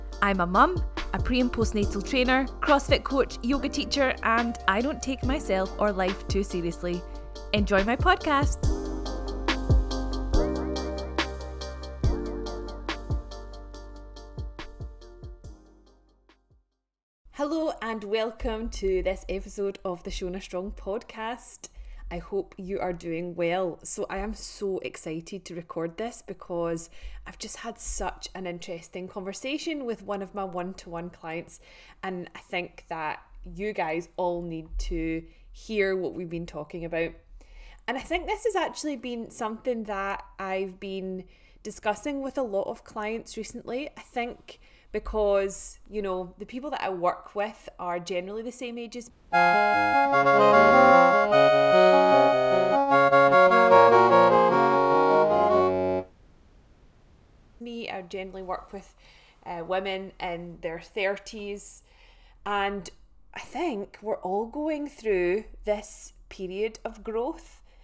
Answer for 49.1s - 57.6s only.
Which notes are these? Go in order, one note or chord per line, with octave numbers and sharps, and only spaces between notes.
F3 F5 G#5
G#3
G#2
C#4
C#3 C#5 F5
C#5 F5
G#3
C5 D#5
D#2 C#5 F5
C4
F3
G#3
C#3 D#5 F#5
C#3
F#3
C#4
C3
C3
F#3
C#4
C#3 C#5 F5
C#3 C#5 F5
F#3 C#5 F5
A#3 C#5 F5
A#2 A#4 C#5
A#2 F#4 A#4
F3 A#4 C#5
A#3 G#4 C5
C#3 F#4 A#4
C#4
D#3
G#3
F#2 F4 G#4
F#2 F#4